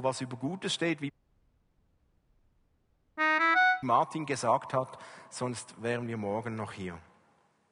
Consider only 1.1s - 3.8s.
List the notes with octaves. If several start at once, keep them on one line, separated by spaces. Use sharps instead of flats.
D#4
E4
F#5